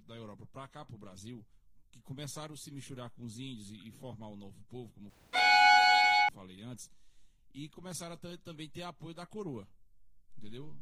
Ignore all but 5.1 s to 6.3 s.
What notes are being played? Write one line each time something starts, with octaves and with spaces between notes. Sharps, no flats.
F#5 G#5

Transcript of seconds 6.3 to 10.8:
falei antes, e começaram a ter- também ter apoio da coroa, entendeu?